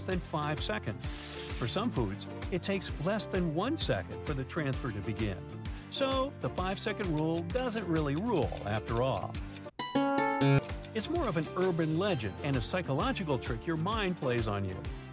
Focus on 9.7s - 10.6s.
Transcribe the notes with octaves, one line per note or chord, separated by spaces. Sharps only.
B5
C#4
A4
C#3